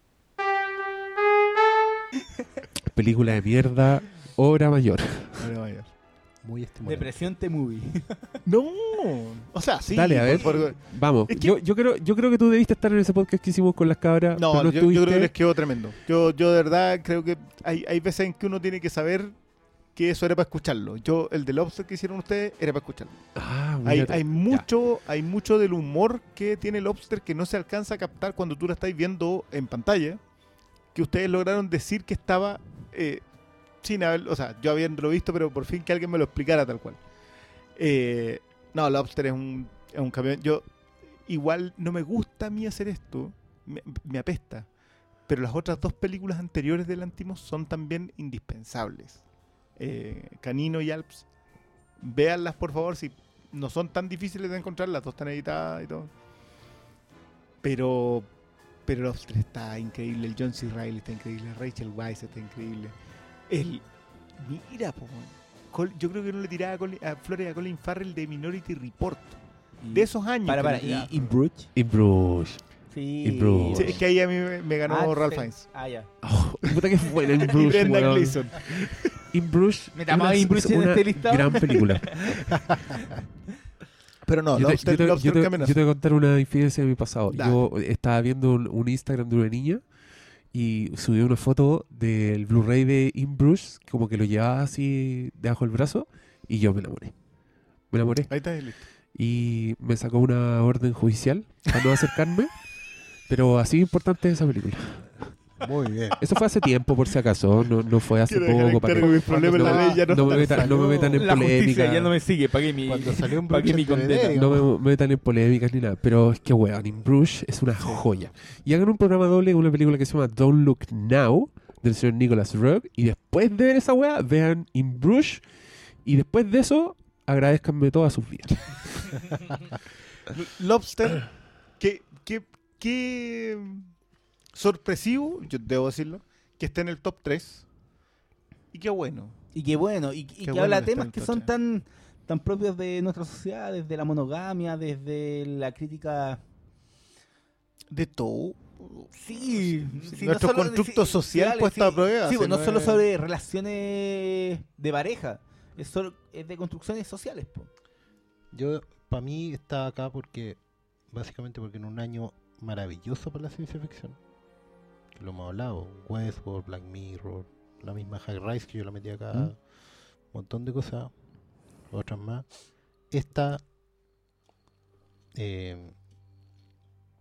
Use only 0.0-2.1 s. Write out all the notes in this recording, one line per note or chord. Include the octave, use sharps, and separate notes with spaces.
G4
G4
G#4
A4